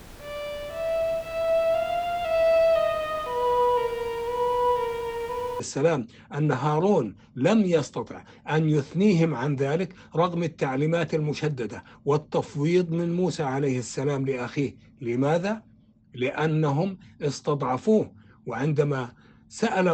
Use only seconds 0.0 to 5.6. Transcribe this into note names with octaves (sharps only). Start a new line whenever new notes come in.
D5
E5
E5
F5
E5
D#5
B4
A#4
B4
A#4
B4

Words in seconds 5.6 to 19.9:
السلام أن هارون لم يستطع أن يثنيهم عن ذلك رغم التعليمات المشددة والتفويض من موسى عليه السلام لأخيه لماذا؟ لأنهم استضعفوه وعندما سأل